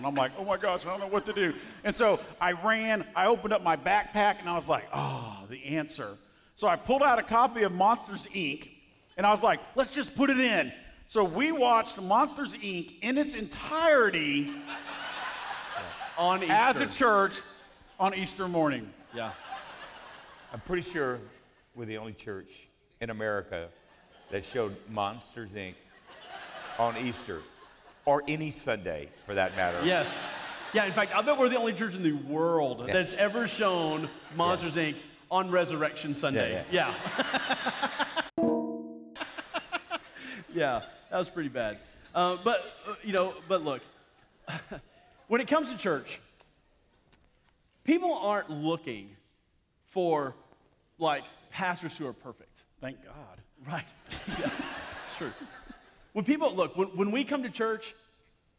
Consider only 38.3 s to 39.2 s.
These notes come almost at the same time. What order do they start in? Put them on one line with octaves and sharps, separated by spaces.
E4 A#3 D#4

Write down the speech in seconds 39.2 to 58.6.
Yeah, that was pretty bad. Uh, but, uh, you know, but look, when it comes to church, people aren't looking for like pastors who are perfect. Thank God. Right. yeah, it's true. When people, look, when, when we come to church,